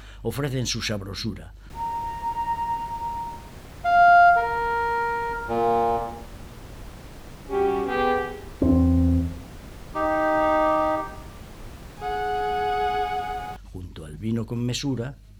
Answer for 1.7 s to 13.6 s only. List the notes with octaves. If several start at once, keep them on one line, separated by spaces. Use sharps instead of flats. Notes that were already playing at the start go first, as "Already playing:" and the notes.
A#5
F5
A#4
A#2
G3 C#4 F#4 G4
B3 G4 G#4
E2 C4
D#4 G4
G#4 F#5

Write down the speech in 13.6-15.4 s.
junto al vino con mesura,